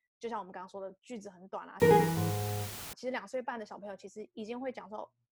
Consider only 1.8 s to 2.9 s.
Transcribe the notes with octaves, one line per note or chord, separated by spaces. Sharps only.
E3 A#4
G#4
A#4
G#2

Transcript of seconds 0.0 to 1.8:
就像我们刚刚说的，句子很短啊。